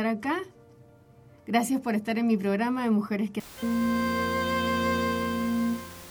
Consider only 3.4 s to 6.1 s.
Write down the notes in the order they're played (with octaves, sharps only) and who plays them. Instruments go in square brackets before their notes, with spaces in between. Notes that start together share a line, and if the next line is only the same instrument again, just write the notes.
[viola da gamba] F2 C5 [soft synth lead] A#3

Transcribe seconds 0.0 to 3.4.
acá. Gracias por estar en mi programa de Mujeres que